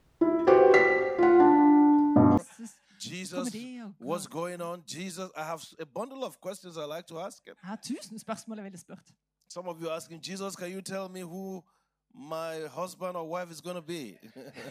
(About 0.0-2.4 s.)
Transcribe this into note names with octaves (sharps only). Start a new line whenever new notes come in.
E4
F#4 G4 B4 C5
B6
F4 F#5
D4
G2 B2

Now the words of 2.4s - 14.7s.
Jesus, Jesus, what's going on? Jesus, I have a bundle of questions I like to ask him. Jeg har tusen spørsmål jeg ville spurt. Some of you are asking, Jesus, can you tell me who my husband or wife is going to be?